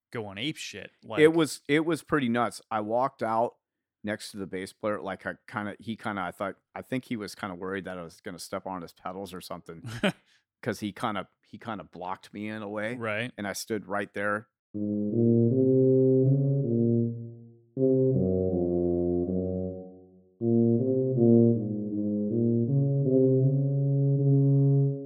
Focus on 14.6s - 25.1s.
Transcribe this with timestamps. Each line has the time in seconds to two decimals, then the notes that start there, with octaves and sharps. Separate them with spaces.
14.75 G#2
15.12 A#2
15.51 C3
16.26 C#3
16.64 A#2
17.77 C3
18.14 F#2
18.52 F2
19.28 F#2
20.41 A#2
20.79 C3
21.16 A#2
21.55 G#2
21.92 G#2
22.31 A#2
22.67 C#3
23.05 C3
23.43 C#3
24.19 C#3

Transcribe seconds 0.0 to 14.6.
going ape shit. Like it was it was pretty nuts i walked out next to the bass player like i kind of he kind of i thought i think he was kind of worried that i was going to step on his pedals or something because he kind of he kind of blocked me in a way right. and I stood right there.